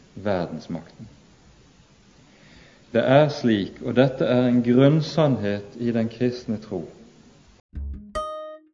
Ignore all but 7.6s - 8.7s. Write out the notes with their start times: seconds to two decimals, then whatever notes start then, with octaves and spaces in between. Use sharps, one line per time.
7.73 C#2 F#2
7.94 G#3
8.15 D#4 F4 D#5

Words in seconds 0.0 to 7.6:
verdensmakten. Det er slik, og dette er en grunnsannhet i den kristne tro.